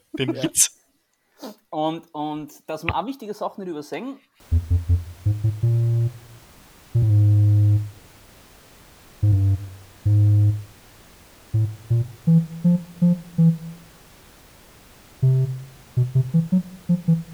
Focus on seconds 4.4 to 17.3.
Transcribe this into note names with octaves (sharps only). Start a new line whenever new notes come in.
E2
F2
F2
G#2
A2
A#2
A#2
A2
G#2
G#2
G2
G#2
A2
A#2
E3
F3
F3
E3
C3
B2
C3
E3
F#3
F3
E3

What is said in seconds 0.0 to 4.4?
Den Witz. Und, und dass wir auch wichtige Sachen nicht übersehen,